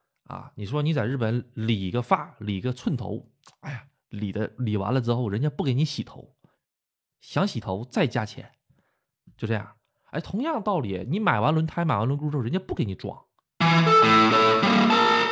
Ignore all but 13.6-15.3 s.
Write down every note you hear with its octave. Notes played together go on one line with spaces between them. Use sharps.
E3
A4
A2
A4 C#5
G3 A#3
A#4 A5